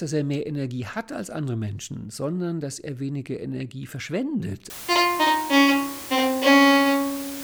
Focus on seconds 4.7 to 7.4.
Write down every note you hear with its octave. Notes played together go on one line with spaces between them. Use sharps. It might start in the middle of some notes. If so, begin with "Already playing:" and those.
F4
D#4
C#4
C4
C#4